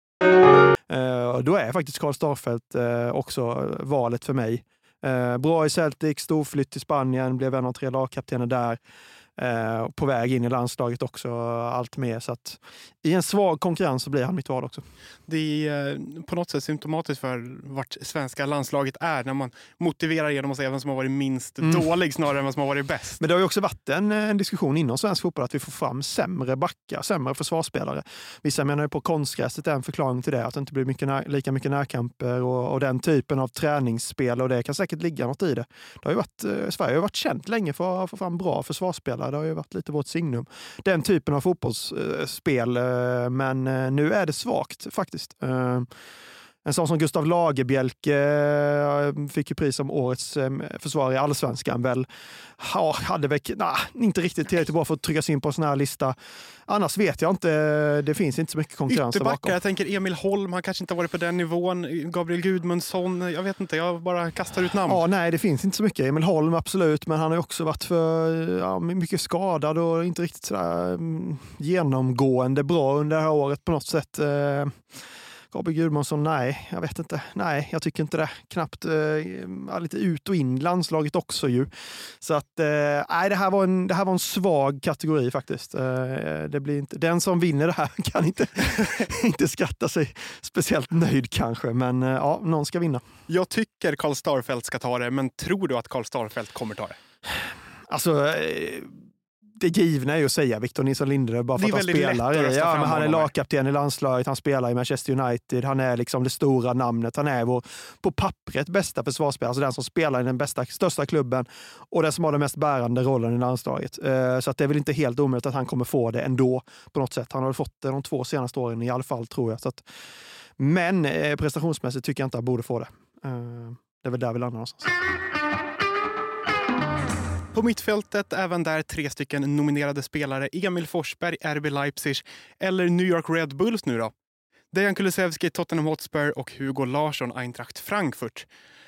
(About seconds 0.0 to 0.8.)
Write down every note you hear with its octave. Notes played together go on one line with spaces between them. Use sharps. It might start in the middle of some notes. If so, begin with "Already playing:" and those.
F#3 D#4
F#4
C#2 G#4
A#4